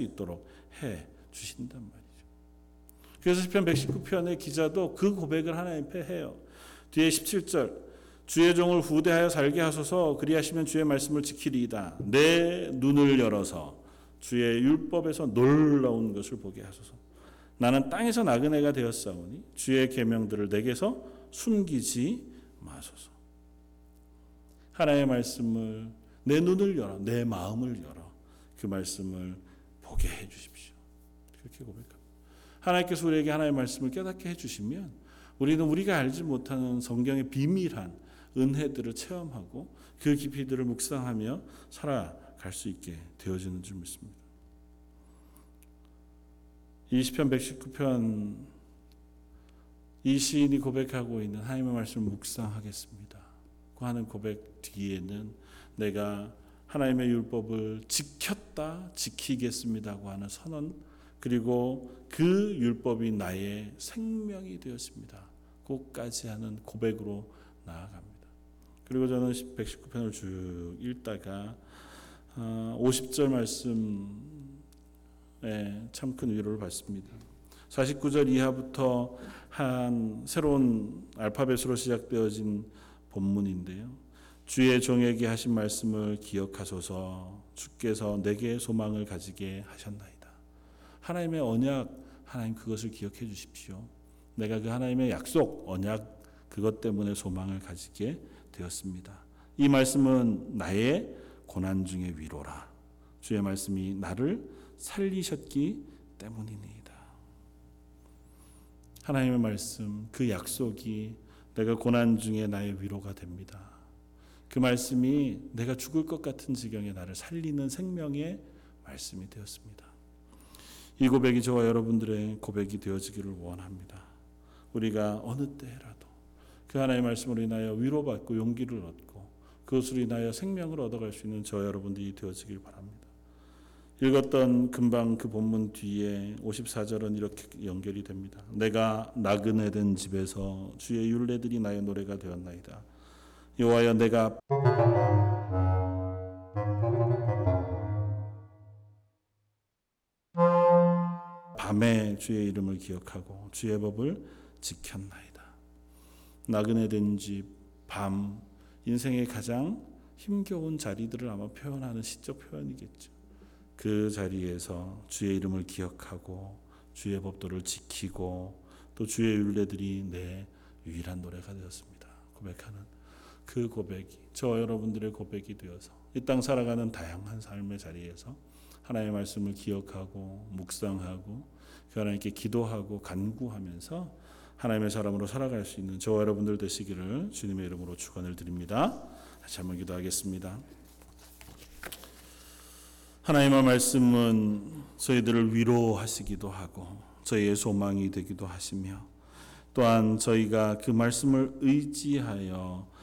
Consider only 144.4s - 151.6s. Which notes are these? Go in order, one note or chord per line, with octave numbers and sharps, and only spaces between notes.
C#3
B2
A#2
G#2
F#2
G#2
A#2
B2
A#2
B2
G#2
F#2
G#2
F3